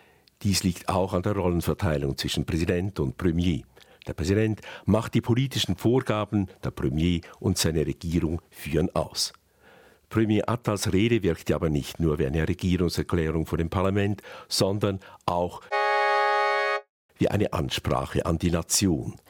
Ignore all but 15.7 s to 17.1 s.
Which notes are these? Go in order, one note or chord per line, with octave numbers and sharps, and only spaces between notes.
G#4 C#5 D#5 F#5 G#5